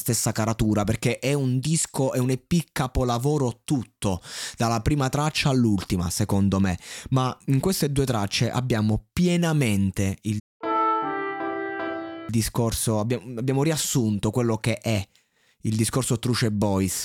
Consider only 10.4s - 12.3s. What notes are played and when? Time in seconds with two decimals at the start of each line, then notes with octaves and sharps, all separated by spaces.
10.63 E4 A4
11.02 D3 G4
11.40 E4 G4
11.79 E4